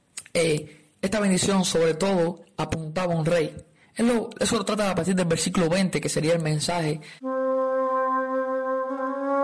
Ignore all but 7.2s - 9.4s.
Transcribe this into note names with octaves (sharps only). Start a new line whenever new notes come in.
C4
C#4
C4
C#4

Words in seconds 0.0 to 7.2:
eh, esta bendición sobre todo apuntaba a un rey. Eso lo trata a partir del versículo 20, que sería el mensaje